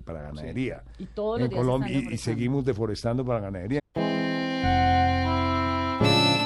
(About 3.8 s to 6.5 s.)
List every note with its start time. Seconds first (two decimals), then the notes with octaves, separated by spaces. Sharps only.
3.96 E3 G#3 C4
4.63 F1 F#5
5.26 E4
6.00 A2 C#3 F3 G#3 D4 E6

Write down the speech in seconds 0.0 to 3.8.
para ganadería. Y todos los en días Colombia, están y- seguimos deforestando para ganadería.